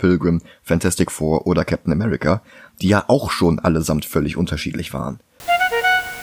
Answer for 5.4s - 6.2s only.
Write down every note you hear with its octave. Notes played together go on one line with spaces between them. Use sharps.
F5
F#5
A#4
F#5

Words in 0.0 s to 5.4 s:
Pilgrim, Fantastic Four oder Captain America, die ja auch schon allesamt völlig unterschiedlich waren